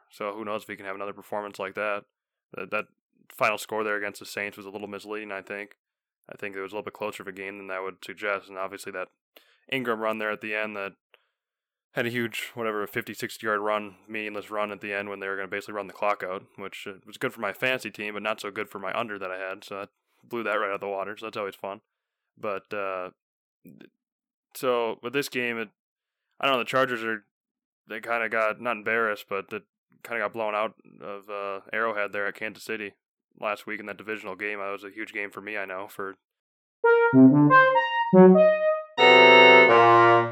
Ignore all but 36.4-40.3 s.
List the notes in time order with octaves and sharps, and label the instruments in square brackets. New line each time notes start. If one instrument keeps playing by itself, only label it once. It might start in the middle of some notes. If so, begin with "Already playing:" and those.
[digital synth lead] A#4
C3
D3
C5
A#5
F#3
D#5
[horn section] C3 F#3 B3 A4 A#5
A#2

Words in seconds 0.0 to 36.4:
So who knows if he can have another performance like that. That, that final score there against the Saints was a little misleading. I think. I think it was a little bit closer of a game than that would suggest, and obviously that Ingram run there at the end that had a huge, whatever, 50, 60 yard run, meaningless run at the end when they were going to basically run the clock out, which uh, was good for my fantasy team, but not so good for my under that I had. So I blew that right out of the water. So that's always fun. But, uh, so with this game, it, I don't know, the Chargers are, they kind of got, not embarrassed, but they kind of got blown out of uh, Arrowhead there at Kansas City last week in that divisional game. That was a huge game for me, I know, for